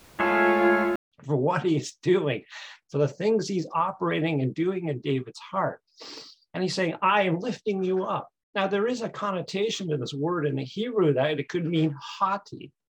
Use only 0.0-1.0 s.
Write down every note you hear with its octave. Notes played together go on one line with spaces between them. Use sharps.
G#3 A3 F4 A4 C#5 E5 G#5 F6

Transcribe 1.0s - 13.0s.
for what he's doing, for the things he's operating and doing in David's heart. And he's saying, I am lifting you up. Now, there is a connotation to this word in the Hebrew that it could mean haughty,